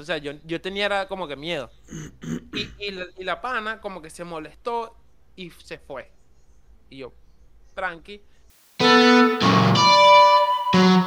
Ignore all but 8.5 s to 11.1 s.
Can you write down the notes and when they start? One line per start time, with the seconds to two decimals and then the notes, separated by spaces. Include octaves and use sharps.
8.80 B3 A4
9.42 F#2 A#2 C#6
9.77 D5 B5
10.74 F#3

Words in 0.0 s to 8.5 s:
O sea, yo, yo tenía era como que miedo. Y, y la, y la pana como que se molestó y se fue. Y yo, tranqui.